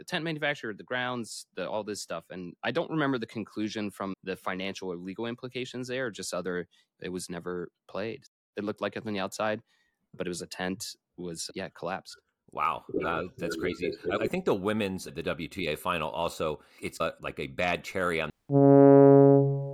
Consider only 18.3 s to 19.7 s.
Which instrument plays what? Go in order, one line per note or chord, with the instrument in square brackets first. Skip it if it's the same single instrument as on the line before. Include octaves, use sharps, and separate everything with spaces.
[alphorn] C#3